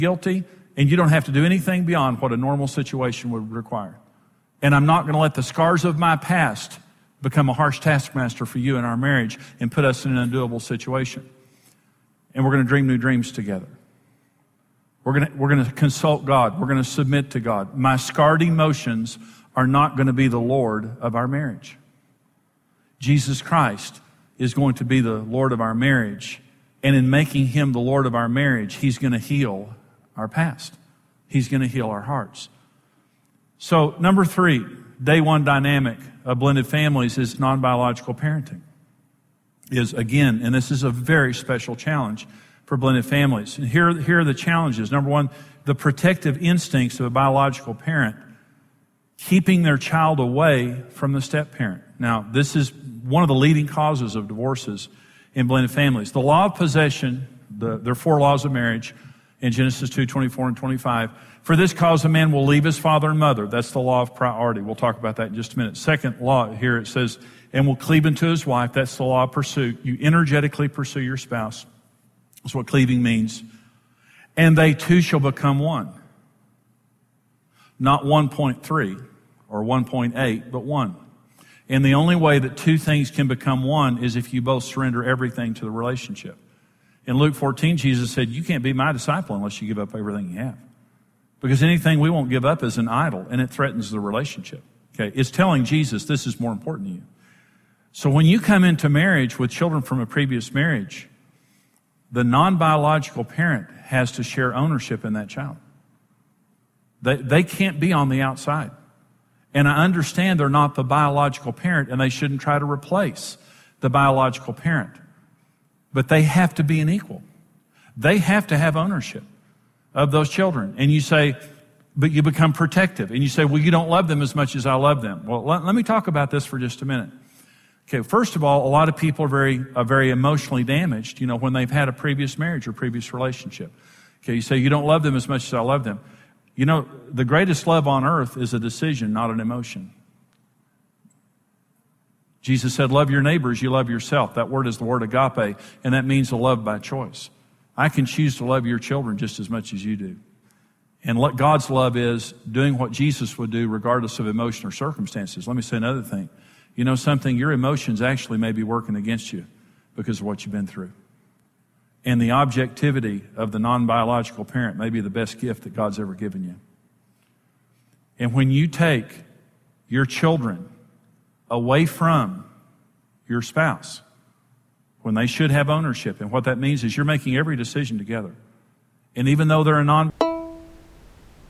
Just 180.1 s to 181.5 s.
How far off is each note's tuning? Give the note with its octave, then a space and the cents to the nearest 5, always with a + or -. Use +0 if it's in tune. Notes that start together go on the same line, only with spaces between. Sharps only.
E4 -5